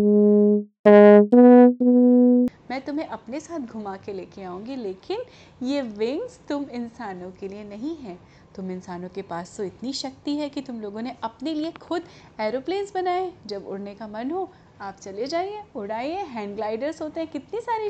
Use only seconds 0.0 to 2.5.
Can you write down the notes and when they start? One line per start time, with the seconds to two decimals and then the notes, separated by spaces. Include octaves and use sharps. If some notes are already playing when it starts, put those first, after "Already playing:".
Already playing: G#3
0.86 G#3
1.33 B3
1.81 B3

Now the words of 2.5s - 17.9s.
मैं तुम्हें अपने साथ घुमा के लेके आऊँगी, लेकिन ये विंग्स तुम इंसानों के लिए नहीं है। तुम इंसानों के पास तो इतनी शक्ति है कि तुम लोगों ने अपने लिए खुद एरोप्लेन्स बनाए। जब उड़ने का मन हो, आप चले जाइए, उड़ाइए हैंड ग्लाइडर्स होते हैं, कितनी सारी